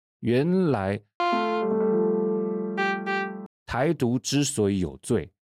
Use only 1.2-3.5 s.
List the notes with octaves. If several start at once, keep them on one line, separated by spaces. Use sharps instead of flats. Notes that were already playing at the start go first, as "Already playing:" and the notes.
Already playing: F4
A3
G3
A3
G3
F3
G4
G4